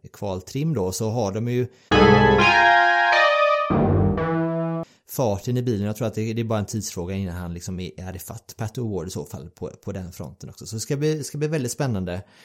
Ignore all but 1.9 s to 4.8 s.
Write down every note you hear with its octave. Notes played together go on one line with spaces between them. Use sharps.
C2 G#2 G#4 A4 G#5 B5
F4 G5 G#5 A#5
D5 D#5
G1 D#2
E3